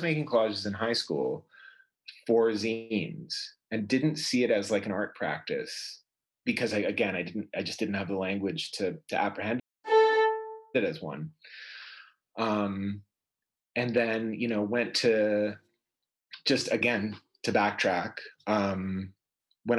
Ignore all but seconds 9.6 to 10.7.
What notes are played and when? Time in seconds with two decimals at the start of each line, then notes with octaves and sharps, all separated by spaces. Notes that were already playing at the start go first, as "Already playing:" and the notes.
9.87 A4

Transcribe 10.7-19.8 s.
it as one. Um, and then you know went to just again to backtrack um, when